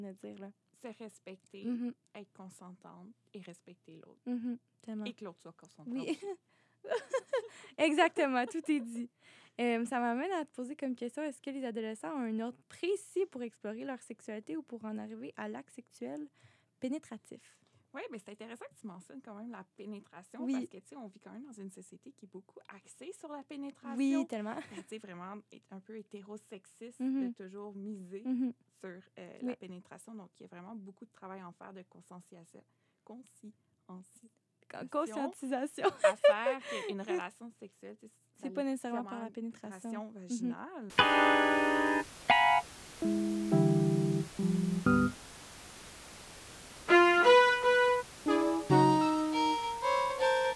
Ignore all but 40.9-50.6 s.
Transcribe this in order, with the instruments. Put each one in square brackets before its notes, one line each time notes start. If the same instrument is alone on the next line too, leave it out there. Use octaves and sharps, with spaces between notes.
[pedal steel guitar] D4 D#4 G4 G#4 B4
F5 F#5 G#5 A#5 B5
[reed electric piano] G#3 E4
D3 E3 G3 E4 G4
F3 G3
D2 G#2 G3 B3 D#6 F6
[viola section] F4
B4
B4
[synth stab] D4 G#4 D5 [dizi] E4
[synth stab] C#3 F#3 F#4 [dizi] D#4 [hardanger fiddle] A#5
[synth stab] E6
[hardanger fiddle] A#4
[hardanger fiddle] C5 C#5 [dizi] B5
[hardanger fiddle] A#4 A5 [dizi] C5